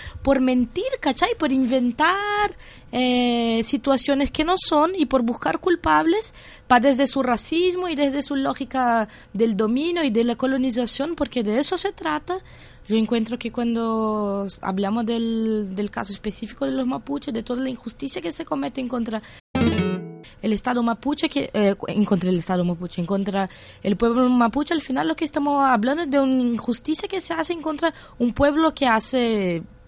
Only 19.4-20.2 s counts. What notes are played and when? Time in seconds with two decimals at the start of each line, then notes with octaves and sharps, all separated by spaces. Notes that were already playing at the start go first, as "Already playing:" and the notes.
19.55 C4
19.61 A#3
19.66 E4
19.72 A3
19.78 F#3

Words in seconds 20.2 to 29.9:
el Estado mapuche, que, eh, en contra el Estado mapuche, en contra el pueblo mapuche, al final lo que estamos hablando es de una injusticia que se hace en contra un pueblo que hace